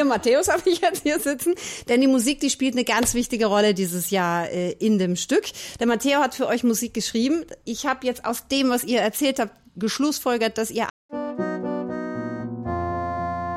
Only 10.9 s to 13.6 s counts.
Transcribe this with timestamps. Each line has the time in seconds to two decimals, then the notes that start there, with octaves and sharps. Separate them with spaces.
11.12 B3 D4
11.37 F#3 D#4
11.63 B3 D4
11.89 B3 D#4
12.15 A#2
12.40 A#2
12.65 F2 F4
12.91 F2
13.17 F3